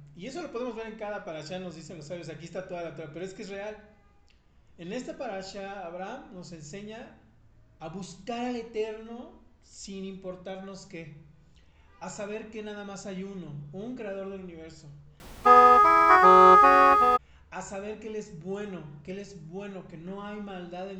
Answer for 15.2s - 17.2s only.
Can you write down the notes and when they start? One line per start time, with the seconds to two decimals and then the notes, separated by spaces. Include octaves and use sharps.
15.45 B3 G#4
15.84 E4
16.09 F#4
16.23 F#3 G#4
16.62 C#4 F#4
17.01 B3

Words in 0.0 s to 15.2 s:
Y eso lo podemos ver en cada parasha, nos dicen los sabios, aquí está toda la Torah, pero es que es real. En esta parasha Abraham nos enseña a buscar al Eterno sin importarnos qué a saber que nada más hay uno, un creador del universo,